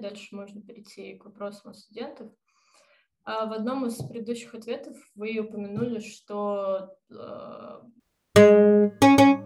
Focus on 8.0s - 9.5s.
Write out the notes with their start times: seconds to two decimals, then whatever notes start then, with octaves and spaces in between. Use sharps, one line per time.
8.36 G#3
9.02 C#4
9.18 C#4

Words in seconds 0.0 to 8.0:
Дальше можно перейти к вопросам студентов. А в одном из предыдущих ответов вы упомянули, что э,